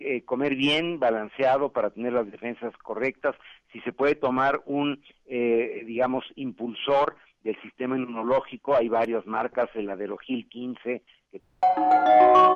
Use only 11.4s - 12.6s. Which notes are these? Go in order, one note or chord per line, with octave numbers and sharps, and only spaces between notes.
C#5 F#5
D#4
B4 F#5
D#4 D#5
F#4 C#5
F#4 C#6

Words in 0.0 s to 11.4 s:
eh, comer bien, balanceado, para tener las defensas correctas, si se puede tomar un, digamos, impulsor del sistema inmunológico, hay varias marcas, el Aderogil 15, que